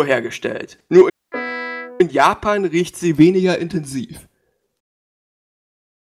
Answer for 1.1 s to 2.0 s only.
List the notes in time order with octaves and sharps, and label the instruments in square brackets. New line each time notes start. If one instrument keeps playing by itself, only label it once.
[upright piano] B3 [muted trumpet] E4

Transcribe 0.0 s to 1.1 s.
hergestellt. Nur